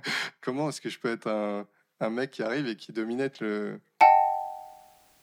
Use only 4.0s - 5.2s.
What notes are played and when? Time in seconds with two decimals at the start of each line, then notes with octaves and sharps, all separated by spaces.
4.01 D#5 F#5 G5 A5